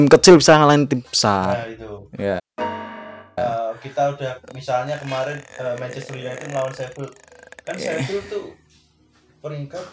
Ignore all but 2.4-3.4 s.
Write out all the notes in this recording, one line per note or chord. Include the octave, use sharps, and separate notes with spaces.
G1 A3 D#4 B4 A#5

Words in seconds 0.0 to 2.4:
kecil bisa ngalahin tim besar. Nah itu. Iya.